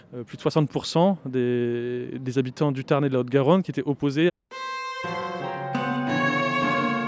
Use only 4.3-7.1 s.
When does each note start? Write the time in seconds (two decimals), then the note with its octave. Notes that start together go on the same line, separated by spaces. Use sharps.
4.51 B4 C5
5.04 F3 F#3 B4
5.40 C#3 G5 A#5
5.75 B3 C4 F#5
6.07 D3 E3 F3 C#4 C#5
6.62 D3 G#3 A#3 F4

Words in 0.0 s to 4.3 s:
plus de 60% des, des habitants du Tarn et de la Haute-Garonne qui étaient opposés